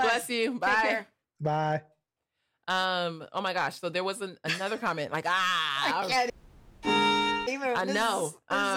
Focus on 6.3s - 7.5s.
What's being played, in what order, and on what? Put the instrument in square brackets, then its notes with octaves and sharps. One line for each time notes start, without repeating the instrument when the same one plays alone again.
[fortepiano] D3 G#3 [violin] A#4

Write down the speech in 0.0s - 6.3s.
bless you. Bye. Bye. Um. Oh my gosh. So there was an, another comment like ah. I can't